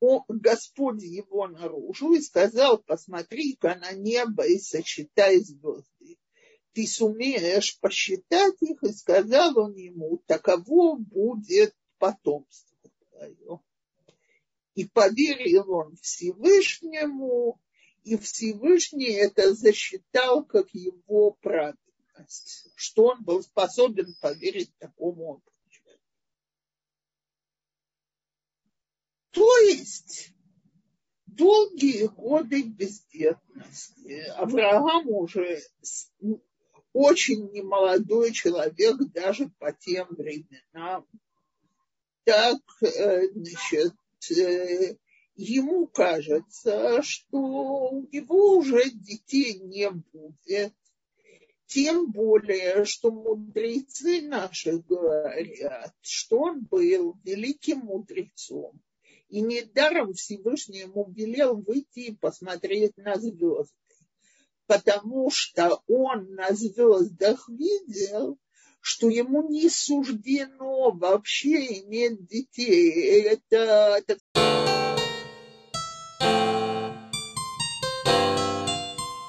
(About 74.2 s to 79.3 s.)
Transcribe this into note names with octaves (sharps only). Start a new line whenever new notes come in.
E2 D3 A3 D4 F4
G4
A#4
E5
A2 F3 C4
D6
C6
A#5
C5
G2 F3 A#3 E4 C5
E5
F5
C6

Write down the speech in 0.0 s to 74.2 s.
Господь его наружу и сказал, посмотри-ка на небо и сочетай звезды. Ты сумеешь посчитать их, и сказал он ему, таково будет потомство твое. И поверил он Всевышнему, и Всевышний это засчитал как его праведность, что он был способен поверить такому образу. То есть долгие годы бездетности. Авраам уже очень немолодой человек даже по тем временам. Так, э, значит, э, ему кажется, что у него уже детей не будет. Тем более, что мудрецы наши говорят, что он был великим мудрецом. И недаром Всевышний ему велел выйти и посмотреть на звезды. Потому что он на звездах видел, что ему не суждено вообще иметь детей. Это, так